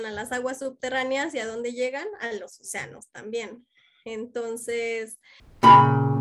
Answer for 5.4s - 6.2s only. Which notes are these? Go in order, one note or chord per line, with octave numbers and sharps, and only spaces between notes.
A#2 C#3 B5